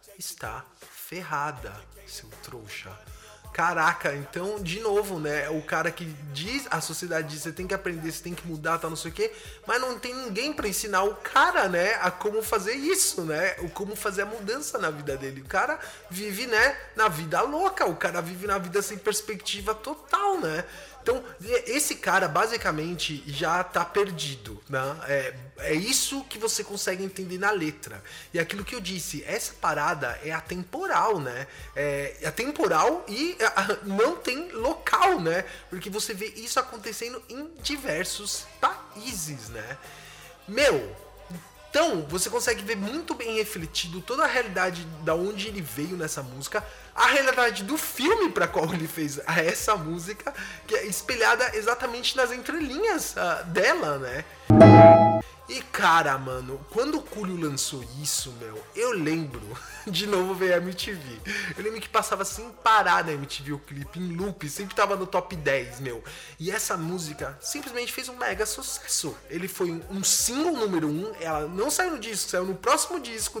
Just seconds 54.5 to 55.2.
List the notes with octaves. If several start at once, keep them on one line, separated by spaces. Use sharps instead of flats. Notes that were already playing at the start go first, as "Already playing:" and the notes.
Already playing: A2 D#4
E5 G#5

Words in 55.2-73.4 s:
E cara, mano, quando o Cúlio lançou isso, meu, eu lembro, de novo veio a MTV. Eu lembro que passava sem parar na MTV o clipe, em loop, sempre tava no top 10, meu. E essa música simplesmente fez um mega sucesso. Ele foi um, single número um, ela não saiu no disco, saiu no próximo disco